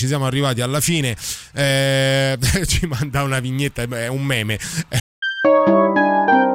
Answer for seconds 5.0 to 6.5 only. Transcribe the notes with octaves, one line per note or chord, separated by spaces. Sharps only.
G6
D#4 C#5
G3 E4
D4 G#5
C4 A#4 G5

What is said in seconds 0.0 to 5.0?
ci siamo arrivati alla fine. Eh, ci manda una vignetta, è un meme, è